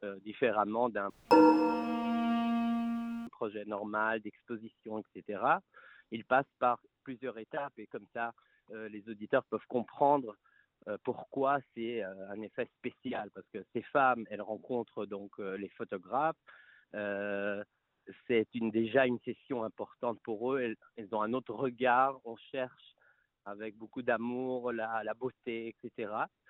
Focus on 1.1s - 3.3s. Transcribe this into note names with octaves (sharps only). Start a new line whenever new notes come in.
A#3 D#4 B4 A#5